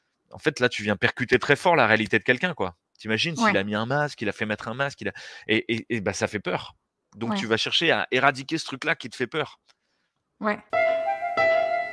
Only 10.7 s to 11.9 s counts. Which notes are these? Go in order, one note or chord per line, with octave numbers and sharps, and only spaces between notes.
E5 F5
G5
F5
E5 G5
F5
F5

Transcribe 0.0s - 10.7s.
En fait, là, tu viens percuter très fort la réalité de quelqu'un, quoi. T'imagines s'il a mis un masque, il a fait mettre un masque, il a... et, et, bah, ça fait peur. Donc tu vas chercher à éradiquer ce truc-là qui te fait peur. Ouais.